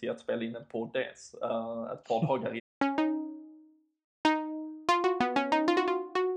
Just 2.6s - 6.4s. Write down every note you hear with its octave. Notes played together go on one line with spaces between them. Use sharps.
C#4
D#4
D#4
F4
F#4
B3
C#4
D#4
F4
F#4
F4
F#4